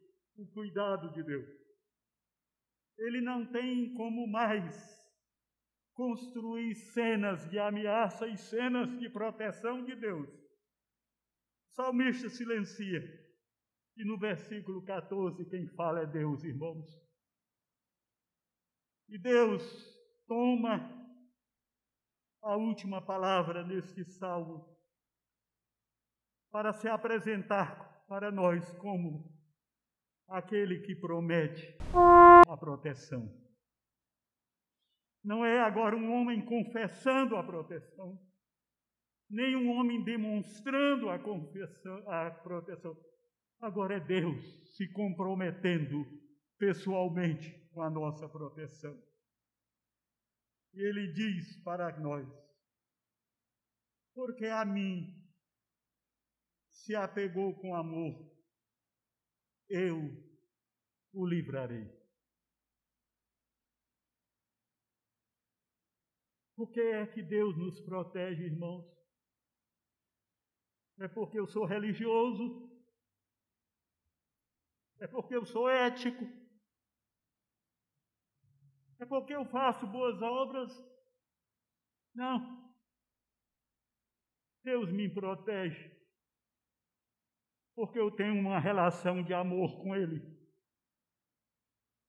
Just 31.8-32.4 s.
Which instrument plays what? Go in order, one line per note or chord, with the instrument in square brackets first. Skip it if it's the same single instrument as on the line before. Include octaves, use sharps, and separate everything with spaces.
[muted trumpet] F4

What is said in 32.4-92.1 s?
a proteção. Não é agora um homem confessando a proteção, nem um homem demonstrando a, a proteção. Agora é Deus se comprometendo pessoalmente com a nossa proteção. E ele diz para nós: porque a mim se apegou com amor, eu o livrarei. Por que é que Deus nos protege, irmãos? É porque eu sou religioso? É porque eu sou ético? É porque eu faço boas obras? Não. Deus me protege porque eu tenho uma relação de amor com Ele.